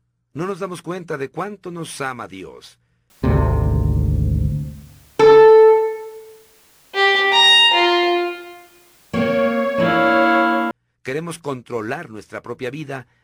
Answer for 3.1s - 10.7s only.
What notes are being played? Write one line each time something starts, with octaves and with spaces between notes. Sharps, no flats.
G#1 D2 C3
A4
G4
A#5
F4
A#3 C4 C#5
A#3 D4 E4 F5